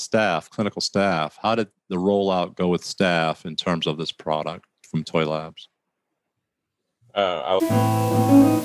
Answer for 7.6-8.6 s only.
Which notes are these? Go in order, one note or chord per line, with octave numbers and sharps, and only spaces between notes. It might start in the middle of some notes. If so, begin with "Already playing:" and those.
Already playing: E4
A2 E3 C4
A2 E3 C4
C#4
D#4